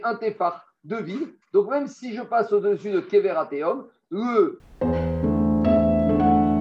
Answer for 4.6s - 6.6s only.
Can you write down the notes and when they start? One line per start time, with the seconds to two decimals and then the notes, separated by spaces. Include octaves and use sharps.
4.81 E2 C5
5.23 D3 A3
5.64 E2 E5
6.07 D3 A3
6.20 F#5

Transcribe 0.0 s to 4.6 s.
un tefar de vide. Donc, même si je passe au-dessus de keverateum, le